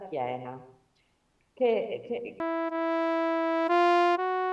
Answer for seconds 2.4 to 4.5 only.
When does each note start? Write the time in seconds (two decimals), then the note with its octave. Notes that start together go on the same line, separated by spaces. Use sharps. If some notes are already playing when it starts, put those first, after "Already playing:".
Already playing: E4
2.71 E4
3.69 F4
4.18 F#4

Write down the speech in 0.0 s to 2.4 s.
piena, che, che-